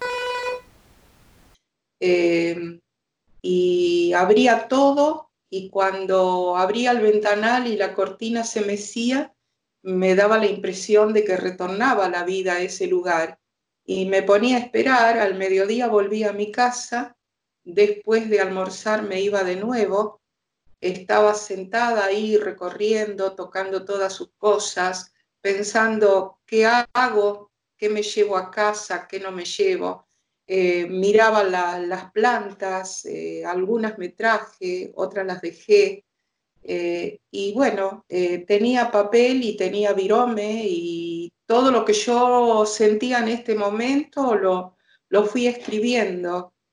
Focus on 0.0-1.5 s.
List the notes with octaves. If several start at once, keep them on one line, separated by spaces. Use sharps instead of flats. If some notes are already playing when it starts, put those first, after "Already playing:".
B4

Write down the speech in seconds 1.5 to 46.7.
Eh, y abría todo y cuando abría el ventanal y la cortina se mecía, me daba la impresión de que retornaba la vida a ese lugar. Y me ponía a esperar, al mediodía volvía a mi casa, después de almorzar me iba de nuevo estaba sentada ahí recorriendo, tocando todas sus cosas, pensando qué hago, qué me llevo a casa, qué no me llevo. Eh, miraba las plantas, eh, algunas me traje, otras las dejé. Eh, y bueno, tenía papel y tenía virome y todo lo que yo sentía en este momento lo, lo fui escribiendo,